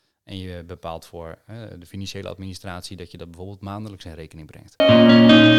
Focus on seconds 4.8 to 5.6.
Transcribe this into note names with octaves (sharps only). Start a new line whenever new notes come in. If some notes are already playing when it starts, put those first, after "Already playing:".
Already playing: C#4 D#5
A#2
C#4
D#4